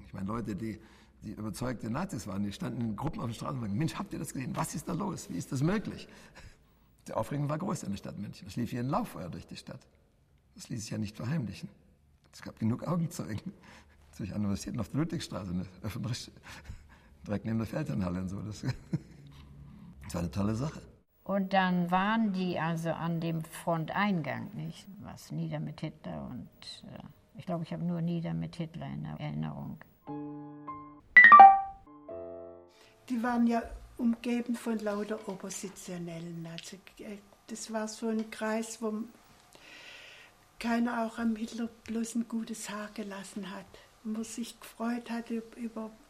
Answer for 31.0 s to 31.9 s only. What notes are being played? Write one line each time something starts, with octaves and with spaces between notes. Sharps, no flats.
B6
A#6
D6
G5